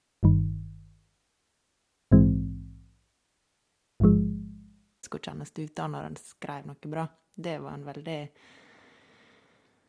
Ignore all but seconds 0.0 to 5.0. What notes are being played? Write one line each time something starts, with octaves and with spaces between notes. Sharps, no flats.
G1 G2 D#3
A#1 G#2 E3 G#3 C4
A1 G#2 F3 G#3